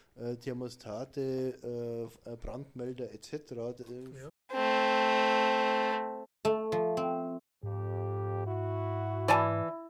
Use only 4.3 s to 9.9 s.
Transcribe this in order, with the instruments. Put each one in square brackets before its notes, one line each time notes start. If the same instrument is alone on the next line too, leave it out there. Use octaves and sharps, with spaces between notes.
[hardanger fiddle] A3 C4
[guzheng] A3
F3
C4
[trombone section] F2 G4 [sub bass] G#2
[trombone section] E4 F#4
[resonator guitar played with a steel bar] E3 [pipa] D5 G#5 A5